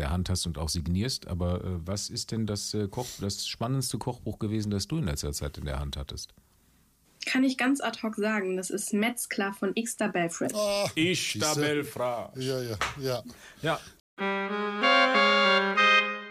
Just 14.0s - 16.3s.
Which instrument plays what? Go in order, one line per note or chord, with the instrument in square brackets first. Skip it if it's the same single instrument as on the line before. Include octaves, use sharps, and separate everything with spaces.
[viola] G3
G#3
[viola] C4 [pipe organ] C#5 F5
[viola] G#3 [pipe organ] C#5 F5
[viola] G3
[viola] G#3 [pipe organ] C5 D#5